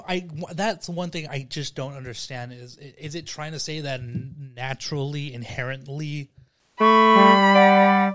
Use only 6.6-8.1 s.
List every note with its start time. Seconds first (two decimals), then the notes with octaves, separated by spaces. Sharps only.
6.81 A3 B5 C#6
7.14 G3
7.55 D5 F#5